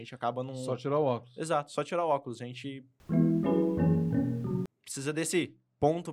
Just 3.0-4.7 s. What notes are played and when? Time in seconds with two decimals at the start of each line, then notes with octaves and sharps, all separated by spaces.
3.09 E3 G#3 B3 E4
3.43 F#3 C#4 E4 G#4 B4
3.77 F#2 E3 A#3 C#4 G#4
4.11 B2 A#3 C#4
4.44 C#3 F#3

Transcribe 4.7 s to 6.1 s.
precisa desse ponto